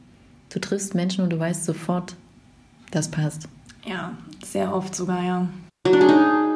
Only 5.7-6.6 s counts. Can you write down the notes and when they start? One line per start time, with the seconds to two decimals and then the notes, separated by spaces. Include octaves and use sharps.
5.85 F#3
5.93 D4
6.01 G#4
6.09 D#4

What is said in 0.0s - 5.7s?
Du triffst Menschen und du weißt sofort, das passt. Ja, sehr oft sogar, ja.